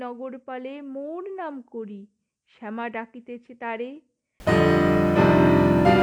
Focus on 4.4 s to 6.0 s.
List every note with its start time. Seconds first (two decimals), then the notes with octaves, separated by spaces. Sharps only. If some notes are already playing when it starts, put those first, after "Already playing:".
4.47 F2 D3 G3 D#5
5.15 F2 C3 D#3 G3 D4
5.85 B2 G3 D4 F5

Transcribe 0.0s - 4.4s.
নগরপালে মোর নাম করি, শ্যামা ডাকিতেছে তারে।